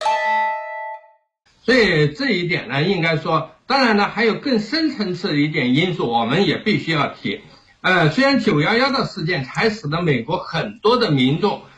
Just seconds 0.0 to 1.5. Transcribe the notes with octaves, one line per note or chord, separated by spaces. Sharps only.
D#5 E5 A5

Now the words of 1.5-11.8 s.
所以这一点呢，应该说，当然呢，还有更深层次的一点因素，我们也必须要提。呃，虽然九幺幺的事件才使得美国很多的民众